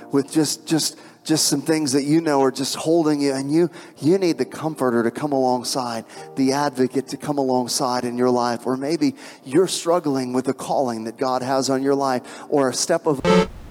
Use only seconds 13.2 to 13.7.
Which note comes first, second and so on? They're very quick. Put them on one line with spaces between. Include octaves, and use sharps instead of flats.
F3 A4 F#3